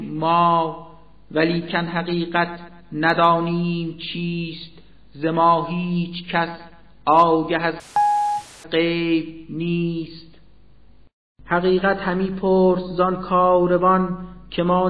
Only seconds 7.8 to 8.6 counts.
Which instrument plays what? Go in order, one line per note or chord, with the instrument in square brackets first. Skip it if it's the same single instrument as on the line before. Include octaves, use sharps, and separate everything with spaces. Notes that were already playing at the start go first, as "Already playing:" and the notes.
[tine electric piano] G#5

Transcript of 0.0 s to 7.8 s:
ما ولیکن حقیقت ندانیم چیست ز ما هیچ کس آگه از